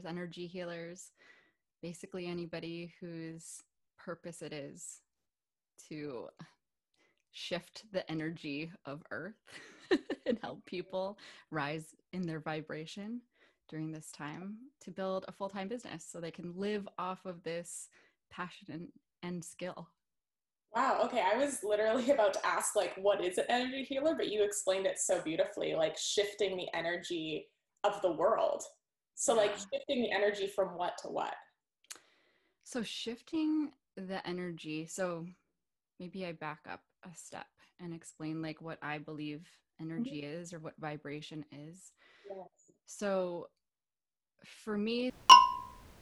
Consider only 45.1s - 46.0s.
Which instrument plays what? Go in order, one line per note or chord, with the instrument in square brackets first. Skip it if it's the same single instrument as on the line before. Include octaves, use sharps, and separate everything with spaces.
[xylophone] B5 C6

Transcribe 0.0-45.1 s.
energy healers, basically anybody whose purpose it is to shift the energy of earth and help people rise in their vibration during this time to build a full time business so they can live off of this passion and, and skill. Wow. Okay. I was literally about to ask, like, what is an energy healer? But you explained it so beautifully, like shifting the energy of the world. So, yeah. like, shifting the energy from what to what? So, shifting the energy. So, maybe I back up a step and explain, like, what I believe energy mm-hmm. is or what vibration is. Yes. So, for me,